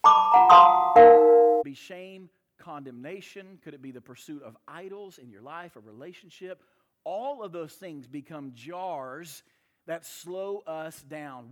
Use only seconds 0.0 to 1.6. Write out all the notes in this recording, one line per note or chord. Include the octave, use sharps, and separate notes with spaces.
A5 B5 D6
F4 F#5 A#5
F#4 F5 A5 C6 D#6
D#4 A#4 F5